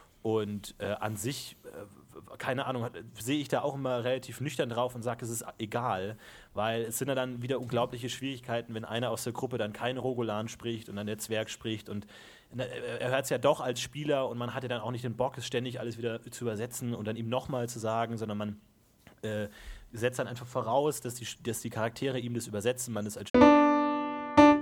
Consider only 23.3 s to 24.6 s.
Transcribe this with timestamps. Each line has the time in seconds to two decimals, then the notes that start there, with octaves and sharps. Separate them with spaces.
23.34 B3
23.41 D4
24.37 D4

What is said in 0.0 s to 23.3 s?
Und äh, an sich äh, keine Ahnung, sehe ich da auch immer relativ nüchtern drauf und sage, es ist egal, weil es sind ja dann wieder unglaubliche Schwierigkeiten, wenn einer aus der Gruppe dann kein Rogolan spricht und dann der Zwerg spricht und er hört es ja doch als Spieler und man hat ja dann auch nicht den Bock, es ständig alles wieder zu übersetzen und dann ihm nochmal zu sagen, sondern man äh, setzt dann einfach voraus, dass die, dass die Charaktere ihm das übersetzen, man es als